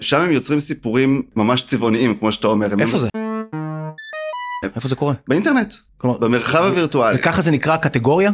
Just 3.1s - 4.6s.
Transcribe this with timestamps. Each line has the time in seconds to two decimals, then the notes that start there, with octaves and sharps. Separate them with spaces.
3.14 A3
3.53 D#3
3.98 A6
4.13 D#5
4.33 B5